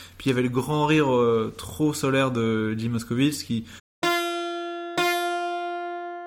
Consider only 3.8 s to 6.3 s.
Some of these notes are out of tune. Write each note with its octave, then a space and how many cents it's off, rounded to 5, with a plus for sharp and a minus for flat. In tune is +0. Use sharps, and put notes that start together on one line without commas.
F4 -25
F4 +0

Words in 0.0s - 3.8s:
Puis il y avait le grand rire euh, trop solaire de Jim Moscovitz qui